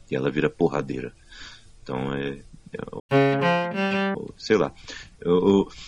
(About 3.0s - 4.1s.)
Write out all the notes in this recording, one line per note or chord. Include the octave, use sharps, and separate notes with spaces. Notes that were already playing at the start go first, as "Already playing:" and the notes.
C#3
F3
G3